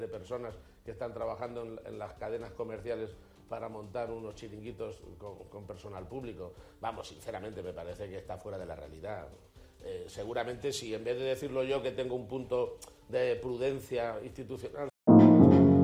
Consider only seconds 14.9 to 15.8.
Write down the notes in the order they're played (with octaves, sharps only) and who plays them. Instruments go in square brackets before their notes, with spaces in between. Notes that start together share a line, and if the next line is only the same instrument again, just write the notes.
[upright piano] A2 F3 A#3 D#4
F#2 C#3 F3